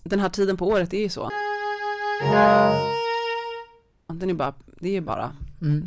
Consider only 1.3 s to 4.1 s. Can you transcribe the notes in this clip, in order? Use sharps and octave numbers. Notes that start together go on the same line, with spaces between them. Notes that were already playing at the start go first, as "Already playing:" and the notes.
Already playing: G#4
F#2 C#3 G#3 A#4
G#4
A#4